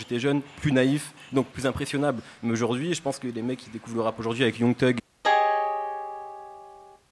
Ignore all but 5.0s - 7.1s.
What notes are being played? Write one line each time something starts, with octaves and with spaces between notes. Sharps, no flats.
G4 G#4 C#5 D#5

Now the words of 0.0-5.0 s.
j'étais jeune, plus naïf, donc plus impressionnable. Mais aujourd'hui, je pense que les mecs qui découvrent le rap aujourd'hui avec Young Thug